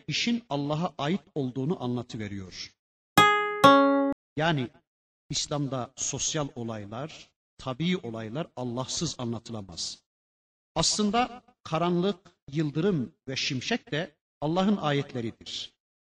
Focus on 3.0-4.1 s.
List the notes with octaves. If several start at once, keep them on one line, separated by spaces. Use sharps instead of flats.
G#4
C#4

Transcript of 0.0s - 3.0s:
işin Allah'a ait olduğunu anlatıveriyor.